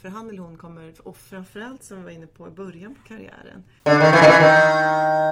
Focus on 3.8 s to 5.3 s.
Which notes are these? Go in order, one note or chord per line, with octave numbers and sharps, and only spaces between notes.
D3
D#3
E3
D#3
E3
D#3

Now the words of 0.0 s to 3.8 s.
För han eller hon kommer, och framförallt som vi var inne på i början på karriären,